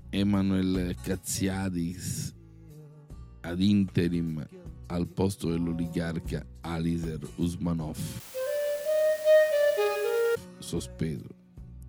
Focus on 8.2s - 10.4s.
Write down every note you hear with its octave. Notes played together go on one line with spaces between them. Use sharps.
C5
D5
D#5
D#5
D5
G#4
A#4